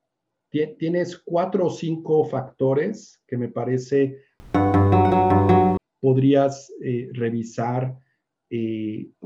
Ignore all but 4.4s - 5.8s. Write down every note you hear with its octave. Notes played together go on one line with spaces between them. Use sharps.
G2 F#5
G2
F#3
F#5
F#3
G2
F#3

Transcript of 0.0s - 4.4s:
tienes cuatro o cinco factores que me parece